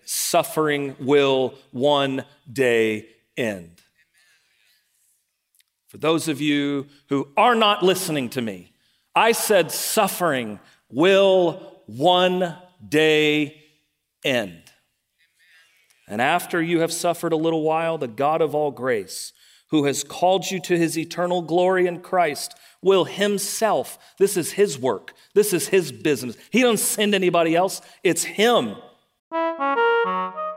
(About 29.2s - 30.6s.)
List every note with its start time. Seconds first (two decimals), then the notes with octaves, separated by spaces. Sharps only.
29.33 E4
29.59 C#4
29.76 A#4
30.05 F#3
30.36 D#5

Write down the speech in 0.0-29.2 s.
Suffering will one day end. For those of you who are not listening to me, I said suffering will one day end. And after you have suffered a little while, the God of all grace, who has called you to his eternal glory in Christ, will himself, this is his work, this is his business. He doesn't send anybody else, it's him